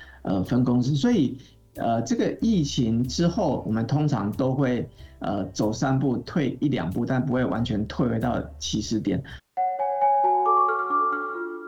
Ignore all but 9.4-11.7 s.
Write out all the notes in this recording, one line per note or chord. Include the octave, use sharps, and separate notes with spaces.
C#5 F#5
C#5 G#5
C#5 G#5
F#4 A5
A4 D6
C#6
A4 F6
F6
D4 D6
D4 F6
F4